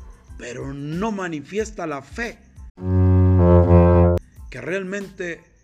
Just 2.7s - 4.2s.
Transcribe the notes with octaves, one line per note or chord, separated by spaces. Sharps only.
F#2
F2
F2